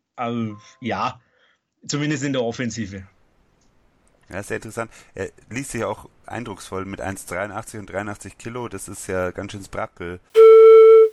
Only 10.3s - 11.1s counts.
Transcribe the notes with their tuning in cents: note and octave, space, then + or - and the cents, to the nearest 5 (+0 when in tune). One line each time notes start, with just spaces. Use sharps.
A4 +20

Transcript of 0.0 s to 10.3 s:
äh, ja, zumindest in der Offensive. Ja, sehr interessant. Er liest sich auch eindrucksvoll mit 1,83 und 83 Kilo. Das ist ja ganz schön Sprackel.